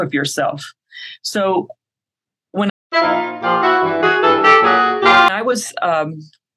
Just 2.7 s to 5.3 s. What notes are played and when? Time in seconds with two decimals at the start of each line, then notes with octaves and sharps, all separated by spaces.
2.93 E4
3.01 A#2 F3 D#4 F4
3.41 A#2 F3 F4 G4
3.62 E4 F#4
3.81 G2 E3
4.01 F#4 G#4
4.21 G2 E3 A4
4.43 G4 A4
4.61 A#2 F#3 F#4 G#4
5.02 A#2 F#3 F4 G4